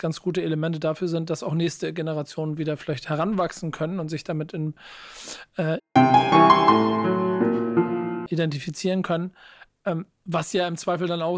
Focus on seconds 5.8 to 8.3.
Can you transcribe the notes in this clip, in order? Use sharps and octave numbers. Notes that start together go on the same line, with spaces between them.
C3 G5
G#5
E3 G3 C#6
C6
A2 C6
F#3
A#2
F3